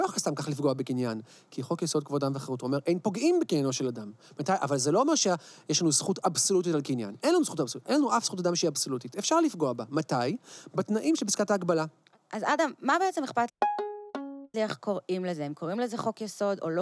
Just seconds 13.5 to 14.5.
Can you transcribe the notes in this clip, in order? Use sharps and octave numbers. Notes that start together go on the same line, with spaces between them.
G#5
G#4
C#4